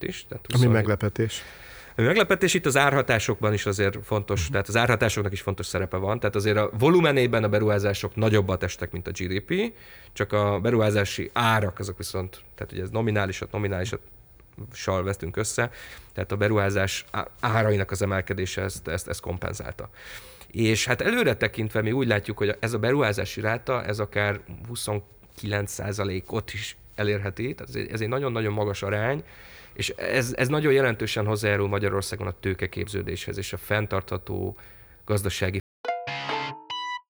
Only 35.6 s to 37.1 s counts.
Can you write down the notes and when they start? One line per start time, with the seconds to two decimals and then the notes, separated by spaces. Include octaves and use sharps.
35.85 B4 F5
36.08 C#3 F4
36.29 D#4 A4 A5
36.70 B5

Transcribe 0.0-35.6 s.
is. Tehát 20, Ami meglepetés. A meglepetés itt az árhatásokban is azért fontos, tehát az árhatásoknak is fontos szerepe van. Tehát azért a volumenében a beruházások nagyobbat estek, mint a GDP, csak a beruházási árak azok viszont, tehát ugye ez nominálisat, nominálisat sal vesztünk össze, tehát a beruházás árainak az emelkedése ezt, ezt, ezt kompenzálta. És hát előre tekintve mi úgy látjuk, hogy ez a beruházási ráta, ez akár 29%-ot is elérheti, tehát ez egy, ez egy nagyon-nagyon magas arány, és ez, ez nagyon jelentősen hozzájárul Magyarországon a tőkeképződéshez és a fenntartható gazdasági